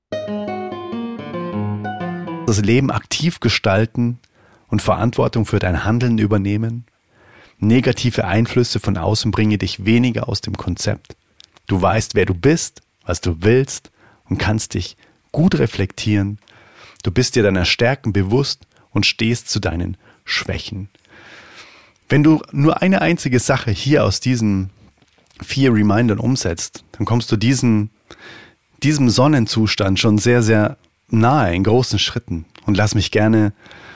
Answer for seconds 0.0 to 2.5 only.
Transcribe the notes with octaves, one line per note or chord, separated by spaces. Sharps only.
D#5
G#3
F#4
F4
A#3
D3
F3
G#2
F#5
F3
E3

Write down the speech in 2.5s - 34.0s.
das Leben aktiv gestalten und Verantwortung für dein Handeln übernehmen. Negative Einflüsse von außen bringen dich weniger aus dem Konzept. Du weißt, wer du bist, was du willst und kannst dich gut reflektieren. Du bist dir deiner Stärken bewusst und stehst zu deinen Schwächen. Wenn du nur eine einzige Sache hier aus diesen vier Remindern umsetzt, dann kommst du diesen, diesem Sonnenzustand schon sehr, sehr nahe in großen Schritten. Und lass mich gerne